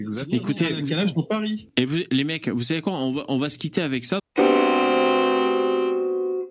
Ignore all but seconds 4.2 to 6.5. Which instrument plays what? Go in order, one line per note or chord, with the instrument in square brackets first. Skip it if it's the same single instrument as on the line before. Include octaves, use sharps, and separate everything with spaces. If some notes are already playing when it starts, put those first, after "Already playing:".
[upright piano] B3 D4 G4 [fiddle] C4 [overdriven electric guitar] F#4 C5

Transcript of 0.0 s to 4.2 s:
Exactement. Écoutez, un décalage dans Paris. Et vous- les mecs, vous savez quoi on va, on va se quitter avec ça.